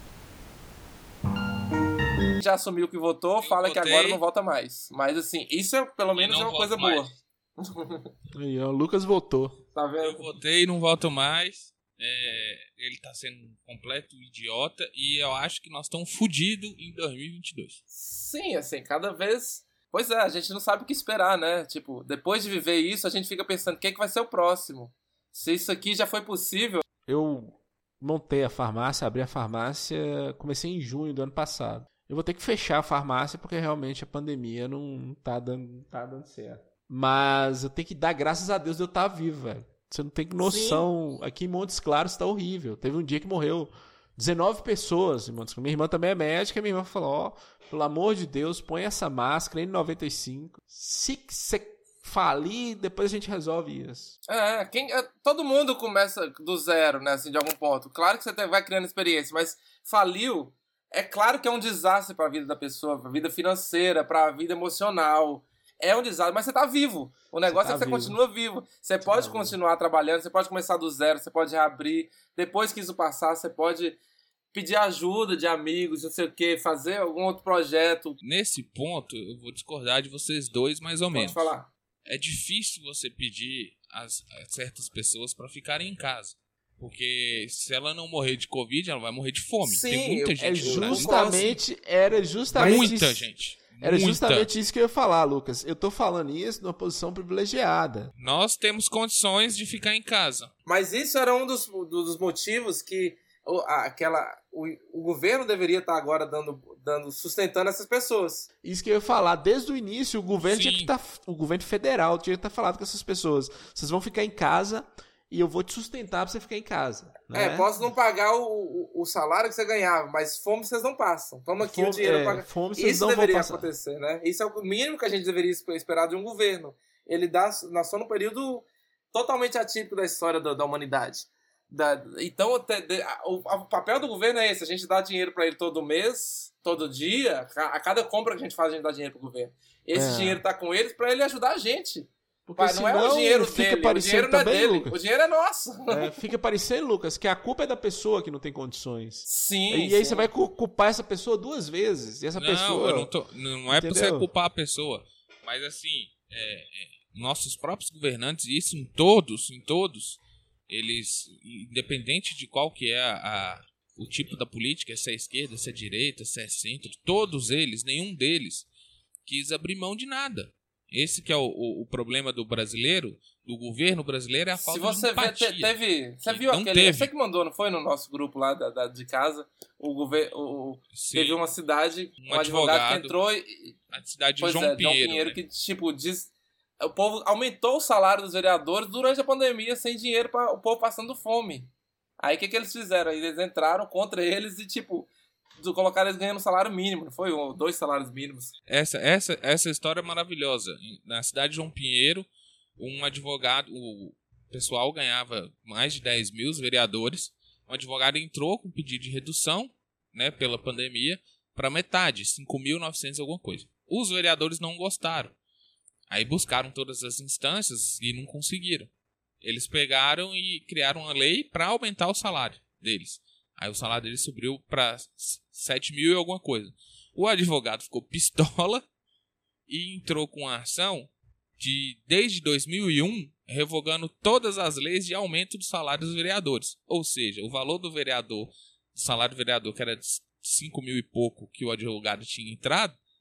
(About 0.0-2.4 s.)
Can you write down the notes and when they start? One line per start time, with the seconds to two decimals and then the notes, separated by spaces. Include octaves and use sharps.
1.24 G2 A#2 D3
1.36 F6
1.71 D#3 A#4
1.99 C#2 C3 A4 A5 A#5
2.17 G2 G#6 A#6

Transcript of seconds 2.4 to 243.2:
já assumiu que votou eu fala votei. que agora não vota mais. Mas assim, isso é pelo menos é uma coisa mais. boa. Aí, ó, o Lucas votou. Tá vendo? Eu votei e não voto mais. É, ele tá sendo um completo idiota e eu acho que nós estamos fodidos em 2022. Sim, assim, cada vez. Pois é, a gente não sabe o que esperar, né? Tipo, depois de viver isso, a gente fica pensando: o que, é que vai ser o próximo? Se isso aqui já foi possível. Eu montei a farmácia, abri a farmácia, comecei em junho do ano passado. Eu vou ter que fechar a farmácia porque realmente a pandemia não tá dando, não tá dando certo. Mas eu tenho que dar graças a Deus de eu estar vivo, velho. Você não tem noção. Sim. Aqui em Montes Claros está horrível. Teve um dia que morreu 19 pessoas em Montes Claros. Minha irmã também é médica. Minha irmã falou: Ó, oh, pelo amor de Deus, põe essa máscara N95. Se você falir, depois a gente resolve isso. É, quem, é, todo mundo começa do zero, né? Assim, de algum ponto. Claro que você vai criando experiência, mas faliu. É claro que é um desastre para a vida da pessoa, para a vida financeira, para a vida emocional é um desastre, mas você tá vivo. O negócio tá é que vivo. você continua vivo. Você, você pode tá continuar vivo. trabalhando, você pode começar do zero, você pode reabrir. Depois que isso passar, você pode pedir ajuda de amigos, não sei o que, fazer algum outro projeto. Nesse ponto, eu vou discordar de vocês dois, mais ou pode menos. falar. É difícil você pedir a, certas pessoas para ficarem em casa. Porque se ela não morrer de Covid, ela vai morrer de fome. Sim, Tem muita gente. É justamente, era justamente. Muita gente. Era Muita. justamente isso que eu ia falar, Lucas. Eu tô falando isso numa posição privilegiada. Nós temos condições de ficar em casa. Mas isso era um dos, dos motivos que o, aquela, o, o governo deveria estar agora dando, dando, sustentando essas pessoas. Isso que eu ia falar. Desde o início, o governo Sim. tinha que estar. Tá, o governo federal tinha que estar tá falando com essas pessoas. Vocês vão ficar em casa e eu vou te sustentar pra você ficar em casa. É, né? posso não pagar o, o, o, salário que você ganhava, mas fome vocês não passam. Toma aqui Fome- o dinheiro é, pra... fome vocês Isso não deveria acontecer, né? Isso é o mínimo que a gente deveria esperar de um governo. Ele dá, somos num período totalmente atípico da história da, da humanidade. Da- então, te- de- a- o, a- o papel do governo é esse: a gente dá dinheiro para ele todo mês, todo dia. ca- A cada compra que a gente faz, a gente dá dinheiro pro governo. Esse É. dinheiro tá com eles para ele ajudar a gente. Porque Mas não é o senão dinheiro fica dele, o parecendo dinheiro não é também, dele, Lucas. o dinheiro é nosso. É, fica parecendo, Lucas, que a culpa é da pessoa que não tem condições. Sim. e aí sim. você vai cu- culpar essa pessoa duas vezes. E essa não, pessoa. eu não, tô, não é pra você culpar a pessoa. Mas assim, é, é, nossos próprios governantes, isso em todos, em todos, eles, independente de qual que é a, a, o tipo da política, se é esquerda, se é direita, se é centro, todos eles, nenhum deles quis abrir mão de nada. Esse que é o, o, o problema do brasileiro, do governo brasileiro, é a falta Se você de empatia. vê, te- teve. Você viu aquele. teve. Você que mandou, não foi? No nosso grupo lá da, da- de casa. O governo. Teve uma cidade, um, Um advogado, advogado. que entrou e. a cidade de João é, Pinheiro. João Pinheiro, né? que, tipo, diz. O povo aumentou o salário dos vereadores durante a pandemia, sem dinheiro para o povo passando fome. Aí o que, que eles fizeram? Eles entraram contra eles e, tipo, colocaram eles ganhando salário mínimo, não foi? Um, dois salários mínimos. Essa, essa, essa história é maravilhosa. Na cidade de João Pinheiro, um advogado, o pessoal ganhava mais de 10 mil, os vereadores. Um advogado entrou com pedido de redução, né, pela pandemia, para metade, 5.900 alguma coisa. Os vereadores não gostaram. Aí buscaram todas as instâncias e não conseguiram. Eles pegaram e criaram uma lei para aumentar o salário deles. Aí o salário deles subiu para 7 mil e alguma coisa. O advogado ficou pistola e entrou com a ação de desde 2001 revogando todas as leis de aumento do salário dos vereadores. Ou seja, o valor do vereador, do salário do vereador, que era de 5 mil e pouco que o advogado tinha entrado,